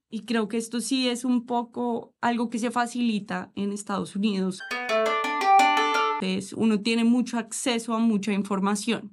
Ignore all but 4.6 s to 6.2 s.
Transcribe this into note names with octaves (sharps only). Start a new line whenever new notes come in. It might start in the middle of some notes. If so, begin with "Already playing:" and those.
Already playing: G6
B3
A3
D4
D4
G4
D4
A4
D4 F6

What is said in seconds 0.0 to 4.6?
y creo que esto sí es un poco algo que se facilita en Estados Unidos,